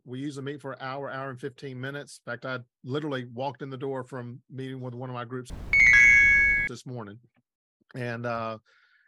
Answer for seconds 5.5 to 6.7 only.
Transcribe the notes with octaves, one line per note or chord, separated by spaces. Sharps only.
C#7
C7
B6
G#6
C#7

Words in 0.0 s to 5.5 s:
We usually meet for an hour, hour and 15 minutes. In fact, I literally walked in the door from meeting with one of my groups